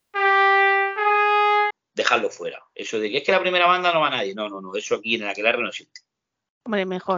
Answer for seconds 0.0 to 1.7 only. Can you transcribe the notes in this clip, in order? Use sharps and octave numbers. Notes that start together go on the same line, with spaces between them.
G4
G#4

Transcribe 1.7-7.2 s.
dejarlo fuera. Eso de que es que la primera banda no va a nadie. No, no, no. Eso aquí en el Aquelarre no existe. Hombre, mejor.